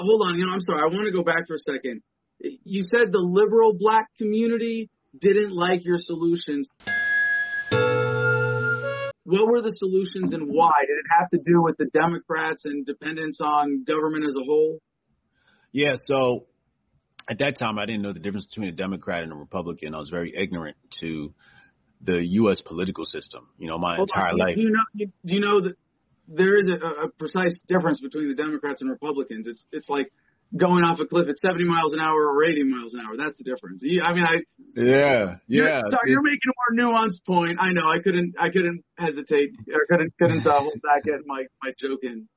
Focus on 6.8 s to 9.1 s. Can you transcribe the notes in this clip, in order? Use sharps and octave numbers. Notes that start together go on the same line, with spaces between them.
F5 G#6
B2 A4 F6
C#5